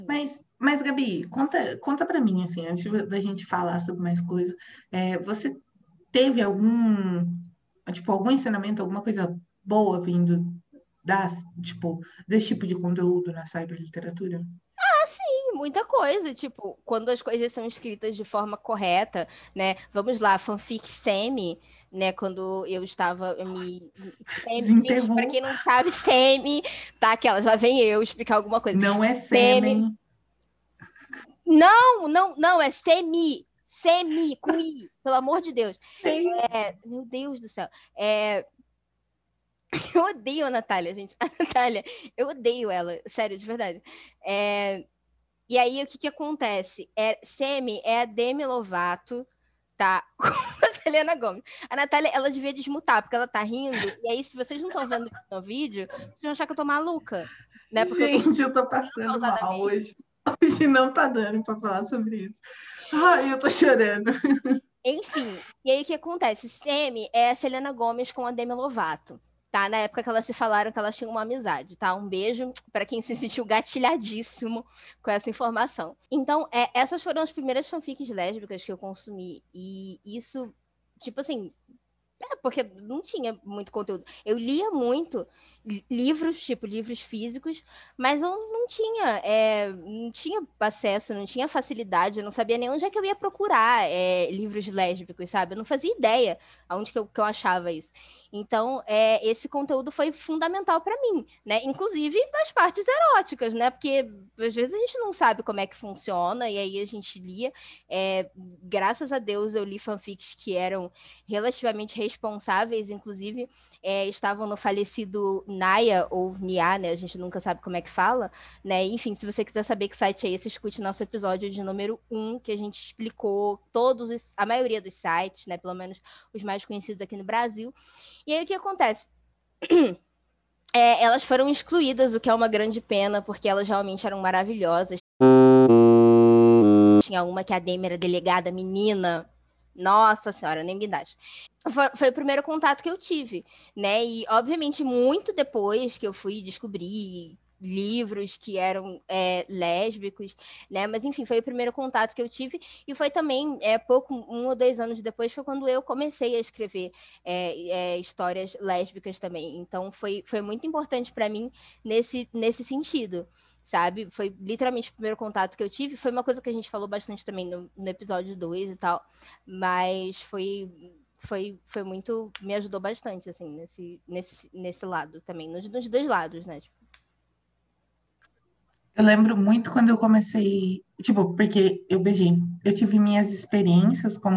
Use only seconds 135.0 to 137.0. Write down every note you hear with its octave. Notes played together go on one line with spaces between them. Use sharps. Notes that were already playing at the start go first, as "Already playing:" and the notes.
C3
A#2
G#2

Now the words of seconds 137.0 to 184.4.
Tinha uma que a Demi era delegada, menina. Nossa senhora, nem dá. Foi, foi o primeiro contato que eu tive, né? E, obviamente, muito depois que eu fui descobrir livros que eram é, lésbicos, né? Mas, enfim, foi o primeiro contato que eu tive. E foi também, é, pouco, um ou dois anos depois, foi quando eu comecei a escrever é, é, histórias lésbicas também. Então, foi, foi muito importante para mim nesse, nesse sentido sabe? Foi literalmente o primeiro contato que eu tive. Foi uma coisa que a gente falou bastante também no, no episódio 2 e tal, mas foi, foi, foi muito. Me ajudou bastante, assim, nesse, nesse, nesse lado também, nos, nos dois lados, né? Tipo, Eu lembro muito quando eu comecei, tipo, porque eu beijei, eu tive minhas experiências como